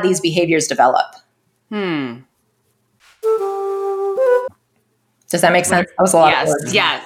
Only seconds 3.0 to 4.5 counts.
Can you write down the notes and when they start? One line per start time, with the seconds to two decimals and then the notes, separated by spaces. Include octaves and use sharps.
3.23 A4
3.39 G4
4.17 C5
4.27 B4